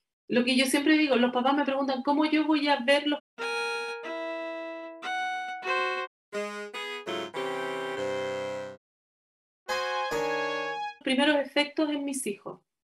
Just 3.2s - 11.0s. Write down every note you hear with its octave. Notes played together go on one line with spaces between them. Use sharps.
A#4 G#5
E4
F#5
F#4 C5
G#3
B3 G#4
G#2 C#3 F#3 A3 E4 F4
C3 E3 C4 C#4 G4
G2 C3 C5
F#4 C5 D#5 G#5 C6
D#3 D4 C#5 D#5 D#6